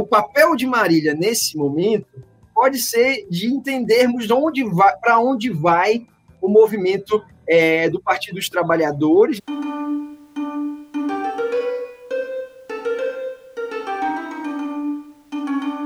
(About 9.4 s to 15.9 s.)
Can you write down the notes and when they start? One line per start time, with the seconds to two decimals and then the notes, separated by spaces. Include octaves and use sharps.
9.48 D4
9.62 D4
10.36 D4
10.94 D4
11.09 G4
11.24 A4
11.38 A#4
11.52 B4 C#5
12.11 C5
12.69 A4
12.85 A#4
12.99 C5
13.57 A#4
13.71 A4
13.87 G4
14.02 D#4
14.16 E4
14.31 D#4
14.44 D4
14.59 D4
15.32 D4
15.47 C#4
15.62 D4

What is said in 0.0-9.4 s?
o papel de Marília nesse momento pode ser de entendermos para onde vai o movimento é, do Partido dos Trabalhadores